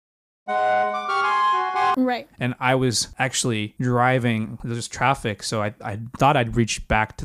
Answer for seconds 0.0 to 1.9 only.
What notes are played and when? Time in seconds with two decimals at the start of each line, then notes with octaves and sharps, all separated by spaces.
0.48 G#3 F#5
0.94 D6
1.09 G4 C#6 F6
1.23 G#5 C6
1.53 F#4
1.75 G4 F#5 G#5 C6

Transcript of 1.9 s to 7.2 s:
Right. And I was actually driving, there's traffic, so I, I thought I'd reach back to